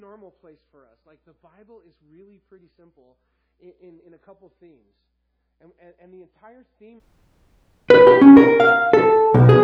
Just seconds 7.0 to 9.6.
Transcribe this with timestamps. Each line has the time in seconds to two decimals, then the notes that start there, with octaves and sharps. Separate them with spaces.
7.90 B4
8.07 G4
8.21 C#4
8.37 A#4
8.60 F5
8.93 A4
9.34 B1
9.49 G#4